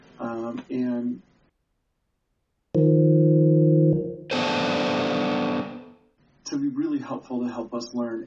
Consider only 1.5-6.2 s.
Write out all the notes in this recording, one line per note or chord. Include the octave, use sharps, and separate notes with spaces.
D#3 F3
B3 D4 A4 B4 C5